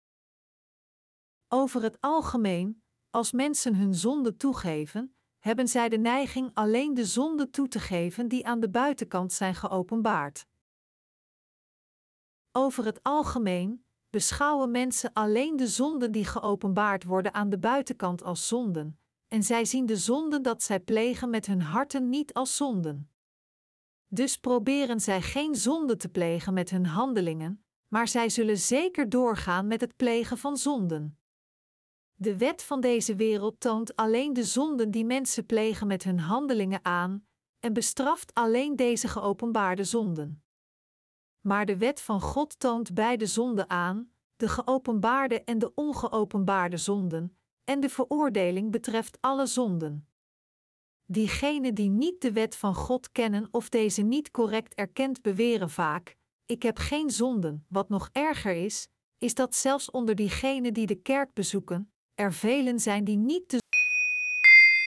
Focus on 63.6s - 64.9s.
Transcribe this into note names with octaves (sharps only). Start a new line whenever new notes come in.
D#7
C7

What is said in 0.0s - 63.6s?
Over het algemeen, als mensen hun zonde toegeven, hebben zij de neiging alleen de zonden toe te geven die aan de buitenkant zijn geopenbaard. Over het algemeen beschouwen mensen alleen de zonden die geopenbaard worden aan de buitenkant als zonden, en zij zien de zonden dat zij plegen met hun harten niet als zonden. Dus proberen zij geen zonde te plegen met hun handelingen, maar zij zullen zeker doorgaan met het plegen van zonden. De wet van deze wereld toont alleen de zonden die mensen plegen met hun handelingen aan en bestraft alleen deze geopenbaarde zonden. Maar de wet van God toont beide zonden aan, de geopenbaarde en de ongeopenbaarde zonden, en de veroordeling betreft alle zonden. Diegenen die niet de wet van God kennen of deze niet correct erkend beweren vaak: Ik heb geen zonden. Wat nog erger is, is dat zelfs onder diegenen die de kerk bezoeken, er velen zijn die niet de